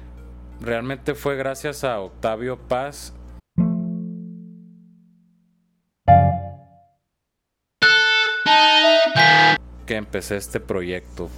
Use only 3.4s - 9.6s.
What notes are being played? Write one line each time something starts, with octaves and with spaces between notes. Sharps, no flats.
F3 A3
F#2 C#3 F3 D5 F5 G#5
A4 F#6
D#4 A5
E5
D#3 F4 G#5 G6 B6